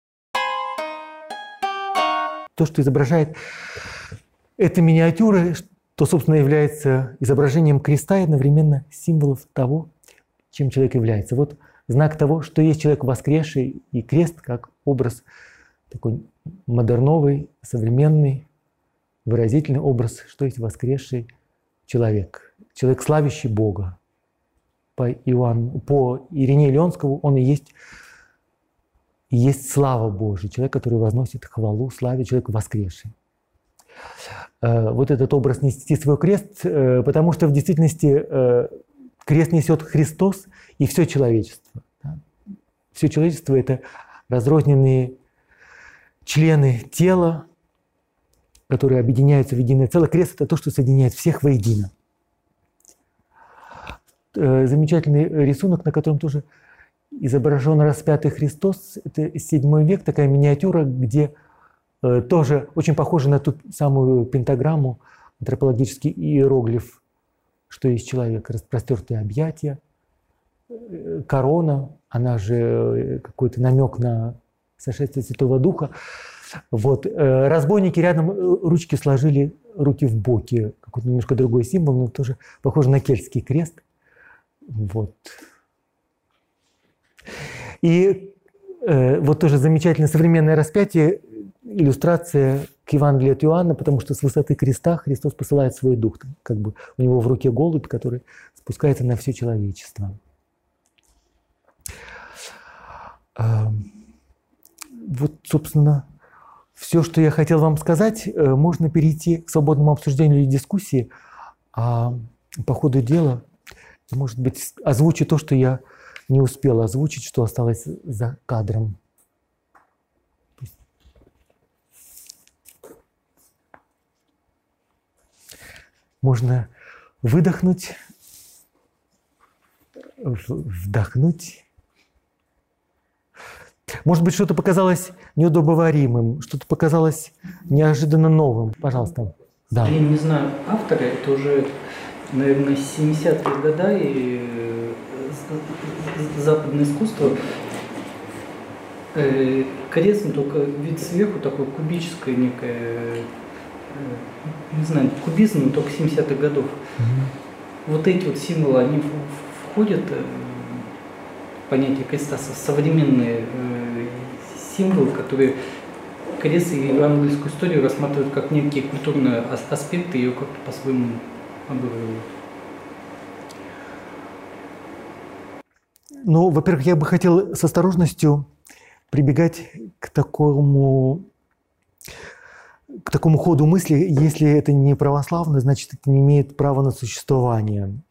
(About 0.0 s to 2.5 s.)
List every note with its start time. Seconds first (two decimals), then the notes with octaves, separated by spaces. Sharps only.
0.35 C5 G#5 B5 C6
0.78 D#4
1.30 G#5
1.62 G4
1.95 D#4 F5 F#5 C#6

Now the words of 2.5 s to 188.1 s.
То, что изображает эта миниатюра, то, собственно, является изображением креста и одновременно символов того, чем человек является. Вот знак того, что есть человек воскресший, и крест как образ такой модерновый, современный, выразительный образ, что есть воскресший человек. Человек, славящий Бога. По, Иоанну, по Ирине Леонскому он и есть, есть слава Божия, человек, который возносит хвалу, славе, человек воскресший. Э, вот этот образ нести свой крест, э, потому что в действительности э, крест несет Христос и все человечество. Все человечество– это разрозненные члены тела, которые объединяются в единое целое. Крест– это то, что соединяет всех воедино. Замечательный рисунок, на котором тоже изображен распятый Христос. Это седьмой век, такая миниатюра, где тоже очень похоже на ту самую пентаграмму, антропологический иероглиф, что есть человек, распростертые объятия, э, корона, она же э, какой-то намек на сошествие Святого Духа. Вот. Разбойники рядом ручки сложили, руки в боки, какой-то немножко другой символ, но тоже похоже на кельтский крест. Вот. И э, вот тоже замечательное современное распятие иллюстрация к Евангелию от Иоанна, потому что с высоты креста Христос посылает свой дух. Как бы у него в руке голубь, который спускается на все человечество. Вот, собственно, все, что я хотел вам сказать, э, можно перейти к свободному обсуждению или дискуссии. А по ходу дела, может быть, озвучу то, что я не успел озвучить, что осталось за кадром. Можно выдохнуть, вдохнуть. Может быть, что-то показалось неудобоваримым, что-то показалось неожиданно новым. Пожалуйста. Да. Я не знаю автора, это уже, наверное, 70-е годы и э, западное искусство. Э, крест, только вид сверху такой кубическое некое, не знаю, кубизм, но только 70-х годов. Угу. Вот эти вот символы, они входят в понятие креста, современные символы, которые крест и евангельскую историю рассматривают как некие культурные аспекты, ее как-то по-своему обыгрывают. Ну, во-первых, я бы хотел с осторожностью прибегать к такому к такому ходу мысли, если это не православно, значит, это не имеет права на существование.